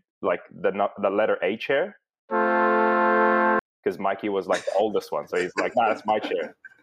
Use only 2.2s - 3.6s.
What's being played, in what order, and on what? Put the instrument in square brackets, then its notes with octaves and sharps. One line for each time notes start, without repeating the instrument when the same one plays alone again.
[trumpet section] A3 C4 F4 A4 C5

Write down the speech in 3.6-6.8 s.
because Mikey was like the oldest one, so he's like, nah, that's my chair.